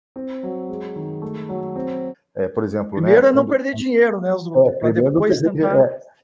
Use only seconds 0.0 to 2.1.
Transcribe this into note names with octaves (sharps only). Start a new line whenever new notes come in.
C4
F#3
G#3
D#3
A3
F#3
C4